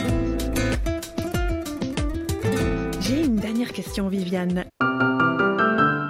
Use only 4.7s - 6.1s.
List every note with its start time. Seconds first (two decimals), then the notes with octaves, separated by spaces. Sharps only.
4.80 C3 D6 F6
5.00 C3 D6 F6
5.20 E3 D6 F6
5.39 G3 D6 F6
5.58 A3 E6 G6
5.78 D3 E6 G6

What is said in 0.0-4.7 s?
Question, Viviane.